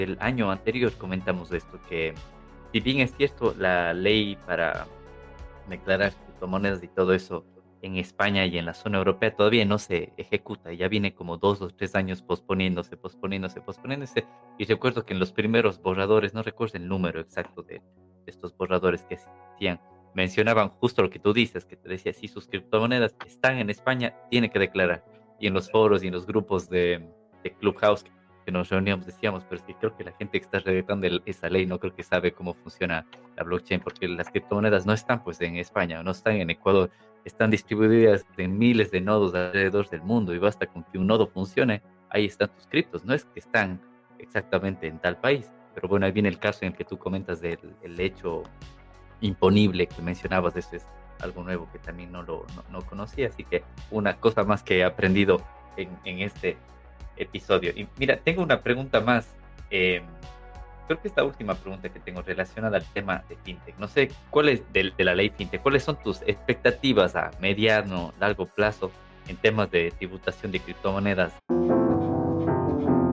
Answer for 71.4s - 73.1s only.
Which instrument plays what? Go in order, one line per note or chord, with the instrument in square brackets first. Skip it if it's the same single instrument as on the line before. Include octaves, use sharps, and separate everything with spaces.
[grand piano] E2 [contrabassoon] F3
[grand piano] B2 A3 C4 E4
[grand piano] G1 [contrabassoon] E3
[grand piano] F2 C3
G1
F2 C3 F3
[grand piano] F1 [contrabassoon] D3
[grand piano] E2 C3 F3